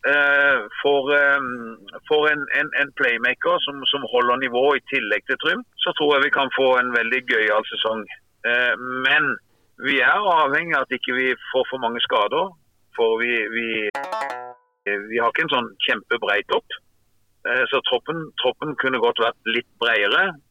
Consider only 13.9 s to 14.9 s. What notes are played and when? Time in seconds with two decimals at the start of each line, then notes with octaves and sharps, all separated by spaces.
13.95 C#3
14.04 F#3
14.12 A3
14.21 C#3
14.30 B2